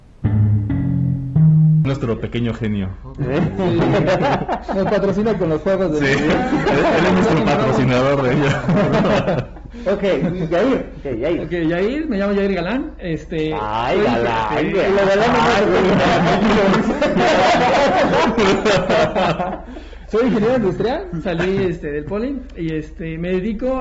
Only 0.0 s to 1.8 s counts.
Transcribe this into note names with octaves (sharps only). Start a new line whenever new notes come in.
D2 G#2 A3 D4
F1 C#4
D#3